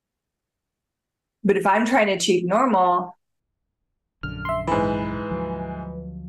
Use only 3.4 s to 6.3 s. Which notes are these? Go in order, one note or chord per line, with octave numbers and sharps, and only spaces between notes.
A#1 F#2 D3 F6
E5 C6
G#2 E3 B4
D2 F3 F#3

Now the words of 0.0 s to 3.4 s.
But if I'm trying to achieve normal,